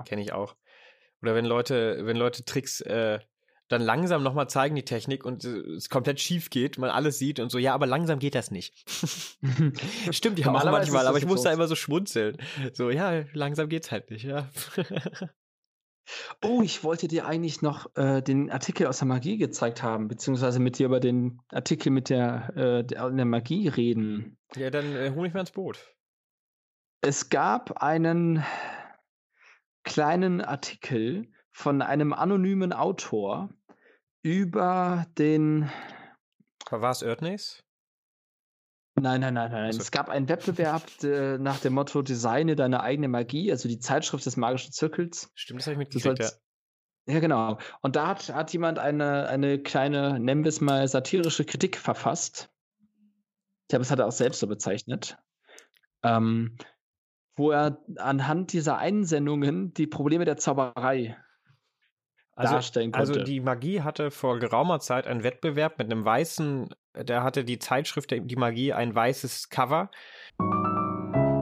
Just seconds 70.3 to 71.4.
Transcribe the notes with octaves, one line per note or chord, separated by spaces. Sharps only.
G#2 F#3 C#6
D6
E6
D6
C#2 C#3 G#3 E5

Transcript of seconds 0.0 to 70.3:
kenne ich auch. Oder wenn Leute, wenn Leute Tricks äh, dann langsam nochmal zeigen, die Technik, und äh, es komplett schief geht, man alles sieht und so, ja, aber langsam geht das nicht. Stimmt ja auch manchmal, aber ich muss da immer so schmunzeln. So, ja, langsam geht's halt nicht, ja. oh, ich wollte dir eigentlich noch äh, den Artikel aus der Magie gezeigt haben, beziehungsweise mit dir über den Artikel mit der, äh, der, der Magie reden. Ja, dann äh, hol mich mal ins Boot. Es gab einen kleinen Artikel von einem anonymen Autor über den. War es Erdnäs? Nein, nein, nein, nein. Also. Es gab einen Wettbewerb äh, nach dem Motto Designe deine eigene Magie, also die Zeitschrift des magischen Zirkels. Stimmt, das habe ich mitgekriegt, ja. Ja, genau. Und da hat, hat jemand eine, eine kleine, nennen wir es mal, satirische Kritik verfasst. Ich glaube, es hat er auch selbst so bezeichnet. Ähm, wo er anhand dieser Einsendungen die Probleme der Zauberei also, darstellen konnte. Also die Magie hatte vor geraumer Zeit einen Wettbewerb mit einem weißen, da hatte die Zeitschrift die Magie ein weißes Cover